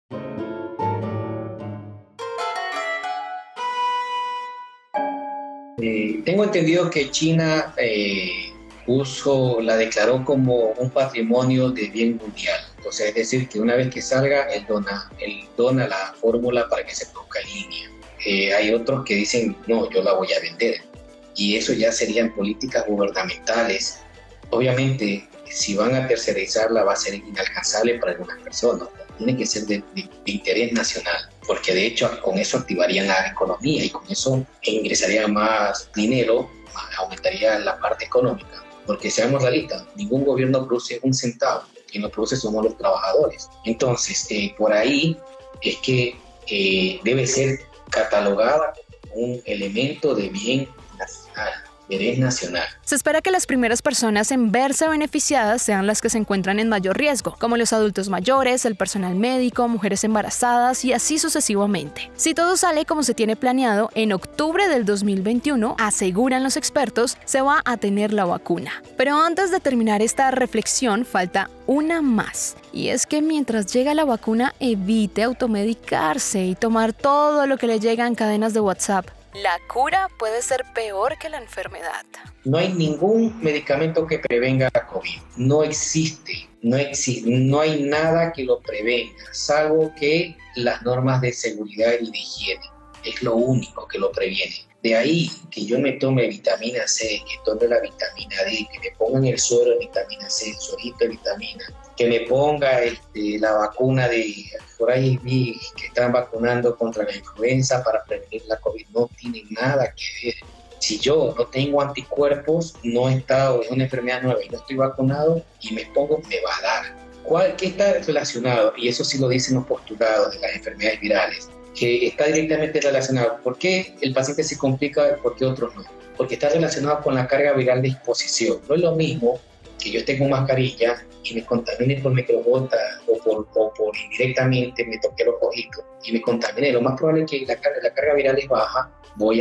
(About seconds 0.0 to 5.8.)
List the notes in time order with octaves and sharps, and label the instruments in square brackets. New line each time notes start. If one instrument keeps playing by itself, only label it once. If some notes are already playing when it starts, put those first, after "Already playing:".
[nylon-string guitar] E2 C#3 A3 C5 D#5 E5
E4 F4 A4 C#5
G#2 C#3 F#3 A4 A#4 A5
D#2 A2 F#3 D5
G#2 D3
[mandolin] A#4 C5
G#4 A4 B4 F5
F#4
D4 G#4 E5
F#5 G#5
[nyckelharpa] B4
[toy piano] C#4 D5 G#5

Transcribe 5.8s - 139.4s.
Eh, tengo entendido que China eh, la declaró como un patrimonio de bien mundial. Sea, es decir, que una vez que salga, él dona, él dona la fórmula para que se produzca línea. Eh, hay otros que dicen, no, yo la voy a vender. Y eso ya serían políticas gubernamentales. Obviamente, si van a tercerizarla va a ser inalcanzable para algunas personas. Tiene que ser de, interés nacional, porque de hecho con eso activarían la economía y con eso ingresaría más dinero, aumentaría la parte económica. Porque seamos realistas, ningún gobierno produce un centavo, quien lo produce somos los trabajadores. Entonces, eh, por ahí es que eh, debe ser catalogada un elemento de bien nacional, Se espera que las primeras personas en verse beneficiadas sean las que se encuentran en mayor riesgo, como los adultos mayores, el personal médico, mujeres embarazadas y así sucesivamente. Si todo sale como se tiene planeado, en octubre del 2021, aseguran los expertos, se va a tener la vacuna. Pero antes de terminar esta reflexión, falta una más. Y es que mientras llega la vacuna, evite automedicarse y tomar todo lo que le llega en cadenas de WhatsApp. La cura puede ser peor que la enfermedad. No hay ningún medicamento que prevenga la COVID. No existe. No, existe, no hay nada que lo prevenga, salvo que las normas de seguridad y de higiene. Es lo único que lo previene. De ahí que yo me tome vitamina C, que tome la vitamina D, que me pongan el suero de vitamina C, el suerito de vitamina, que me ponga este, la vacuna de, por ahí vi que están vacunando contra la influenza para prevenir la COVID, no tiene nada que ver. Si yo no tengo anticuerpos, no he estado, es una enfermedad nueva y no estoy vacunado y me pongo, me va a dar. ¿Cuál, ¿Qué está relacionado? Y eso sí lo dicen los postulados de las enfermedades virales que está directamente relacionado. ¿Por qué el paciente se complica y por qué otros no? Porque está relacionado con la carga viral de exposición. No es lo mismo que yo tengo mascarilla y me contamine por microbota o por, o por indirectamente me toque los ojitos y me contamine. Lo más probable es que la, la carga viral es baja, voy